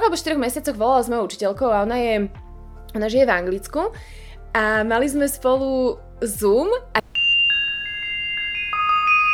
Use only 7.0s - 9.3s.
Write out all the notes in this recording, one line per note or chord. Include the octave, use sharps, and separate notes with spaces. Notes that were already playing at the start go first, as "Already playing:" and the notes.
F7
F7
G#6
G#6
C7
C7
C7
G#6
D#7
D#6
D#6
D#7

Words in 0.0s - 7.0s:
alebo štyroch mesiacoch volala s mojou učiteľkou a ona je, ona žije v Anglicku a mali sme spolu Zoom a